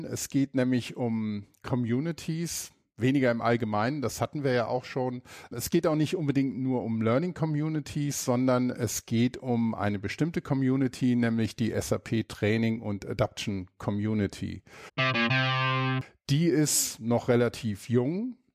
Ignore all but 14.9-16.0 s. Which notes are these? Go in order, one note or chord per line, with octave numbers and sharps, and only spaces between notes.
C3
A#2
C3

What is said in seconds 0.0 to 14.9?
Es geht nämlich um Communities, weniger im Allgemeinen, das hatten wir ja auch schon. Es geht auch nicht unbedingt nur um Learning Communities, sondern es geht um eine bestimmte Community, nämlich die SAP Training und Adoption Community